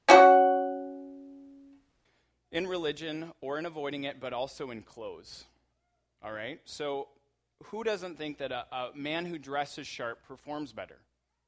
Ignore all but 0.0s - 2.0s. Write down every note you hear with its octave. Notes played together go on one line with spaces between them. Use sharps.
C#4 F#4 F#5